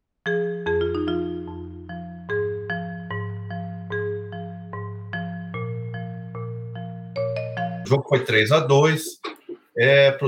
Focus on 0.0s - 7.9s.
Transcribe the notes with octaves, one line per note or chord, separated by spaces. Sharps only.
F3 G#4
F2 G#4
F4
D#4
F3 F4
F2
F3
G#2 G#4
F3
G#2
F3
G#2 G#4
F3
G#2
F3
A#2
F3
A#2
F3
A#2 C#5
D#5
F3 F5